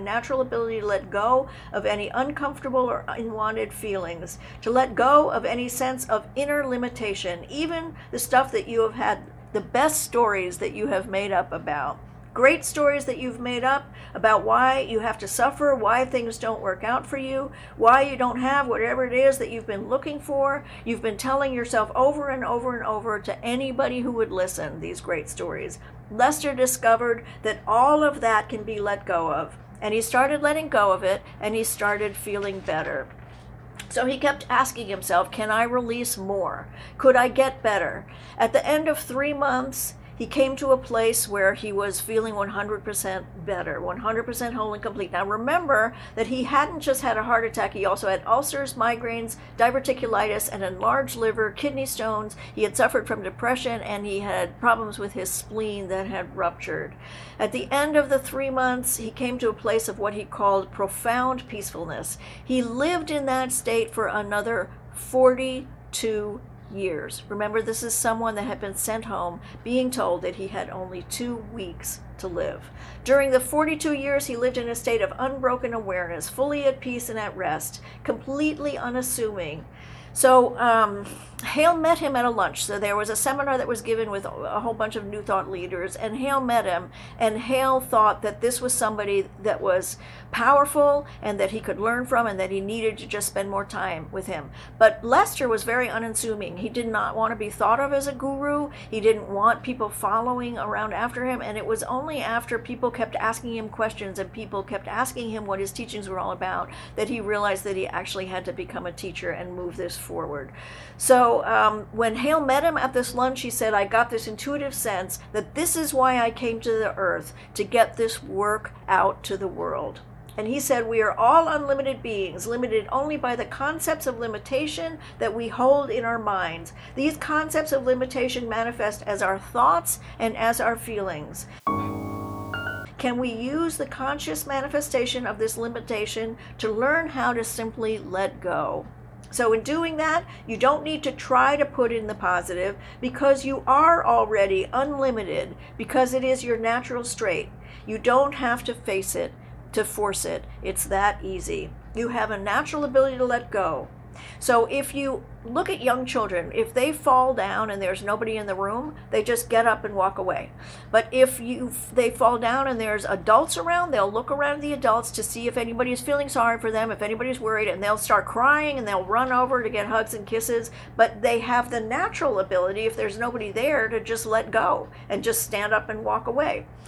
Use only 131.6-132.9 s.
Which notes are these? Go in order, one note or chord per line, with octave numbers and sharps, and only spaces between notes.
G#1 F#2 D#3 G#3 C#6
F6
F#6